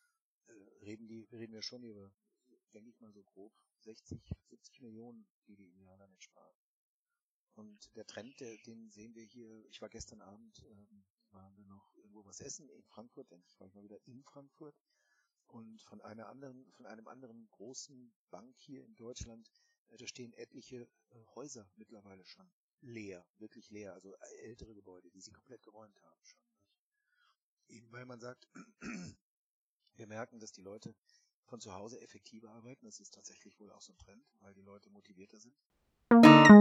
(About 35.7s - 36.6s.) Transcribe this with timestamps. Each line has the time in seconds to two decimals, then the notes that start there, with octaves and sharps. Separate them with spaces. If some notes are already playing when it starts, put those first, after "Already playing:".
36.11 A#3
36.23 D3 D#4
36.45 G#3 A#6